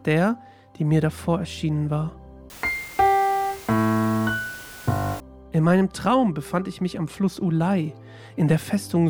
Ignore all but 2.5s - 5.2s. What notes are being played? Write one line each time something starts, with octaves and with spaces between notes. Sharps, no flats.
C7
G4
A2
F#6
G1